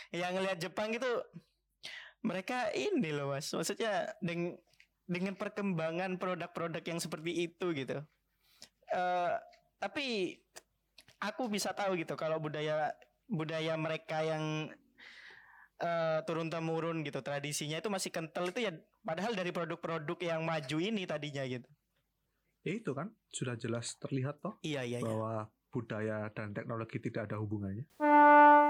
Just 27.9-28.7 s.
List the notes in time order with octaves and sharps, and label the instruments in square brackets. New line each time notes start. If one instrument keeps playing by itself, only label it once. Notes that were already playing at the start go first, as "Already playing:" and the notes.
[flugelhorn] D4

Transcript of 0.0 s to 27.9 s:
Yang ngelihat Jepang gitu mereka ini loh mas. Maksudnya deng dengan perkembangan produk-produk yang seperti itu gitu. Eh tapi aku bisa tahu gitu kalau budaya budaya mereka yang eh, turun temurun gitu. Tradisinya itu masih kental itu ya padahal dari produk-produk yang maju ini tadinya gitu. Ya itu kan sudah jelas terlihat toh iya iya iya. bahwa budaya dan teknologi tidak ada hubungannya.